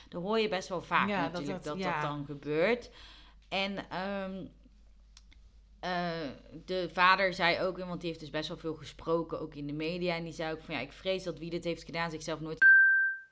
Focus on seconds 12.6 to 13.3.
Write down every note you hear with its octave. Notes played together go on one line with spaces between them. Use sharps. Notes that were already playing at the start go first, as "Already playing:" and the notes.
G6